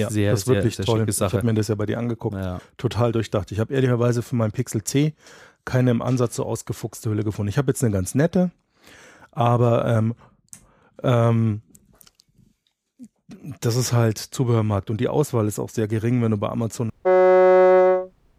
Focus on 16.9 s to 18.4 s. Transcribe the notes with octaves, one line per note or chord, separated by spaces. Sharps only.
F#3